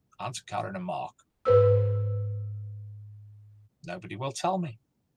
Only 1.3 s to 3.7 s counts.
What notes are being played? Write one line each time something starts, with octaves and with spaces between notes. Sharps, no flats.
G#2 B4 C5 E6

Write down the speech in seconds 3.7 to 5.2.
nobody will tell me.